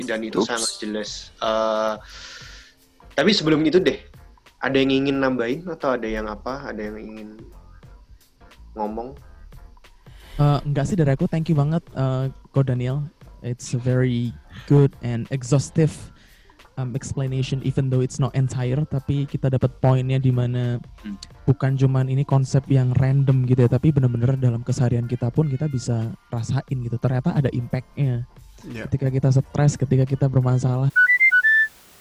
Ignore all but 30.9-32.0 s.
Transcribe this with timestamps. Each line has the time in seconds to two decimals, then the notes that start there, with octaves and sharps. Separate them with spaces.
30.96 F#6
31.08 B6
31.20 C7
31.32 F#6
31.44 A6